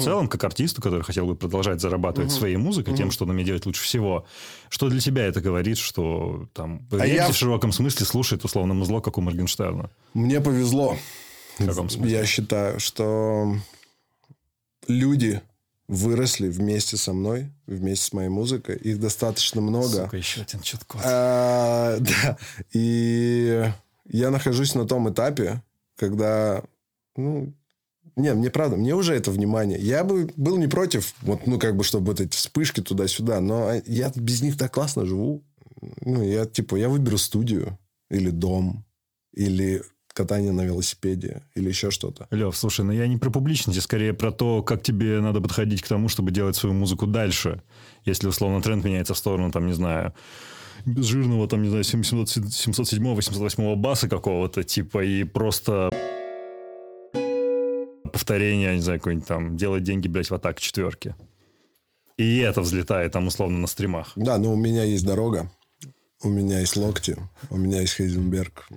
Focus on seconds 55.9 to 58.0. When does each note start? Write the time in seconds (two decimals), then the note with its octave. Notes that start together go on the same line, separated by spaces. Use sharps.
55.92 F#4 A#4 C#5 D5 E5 F5
57.14 C#4 B4 G#5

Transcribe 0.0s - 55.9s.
целом, как артисту, который хотел бы продолжать зарабатывать угу. своей музыкой, угу. тем, что он умеет делать лучше всего, что для тебя это говорит, что там а я... в широком смысле слушает условно музло, как у Моргенштерна? Мне повезло. В каком смысле? Я считаю, что люди выросли вместе со мной, вместе с моей музыкой. Их достаточно много. Сука, еще один чет-код. А, да. И я нахожусь на том этапе, когда... Ну, не, мне правда, мне уже это внимание. Я бы был не против, вот, ну, как бы, чтобы вот эти вспышки туда-сюда, но я без них так классно живу. Ну, я, типа, я выберу студию или дом, или катание на велосипеде или еще что-то. Лев, слушай, ну я не про публичность, а скорее про то, как тебе надо подходить к тому, чтобы делать свою музыку дальше. Если, условно, тренд меняется в сторону, там, не знаю, жирного, там, не знаю, 707-808 баса какого-то, типа, и просто